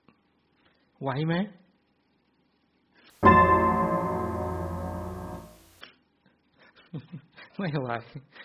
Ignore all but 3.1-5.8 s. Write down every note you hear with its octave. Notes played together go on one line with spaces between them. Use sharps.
A1 F2 F#3 C6 A6 E7